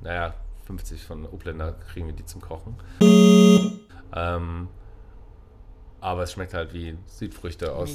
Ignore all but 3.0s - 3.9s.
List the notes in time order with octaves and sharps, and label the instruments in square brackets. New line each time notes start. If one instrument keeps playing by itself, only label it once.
[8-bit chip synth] F#3 A3 G#4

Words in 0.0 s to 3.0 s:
naja, 50 von Upländer kriegen wir die zum Kochen.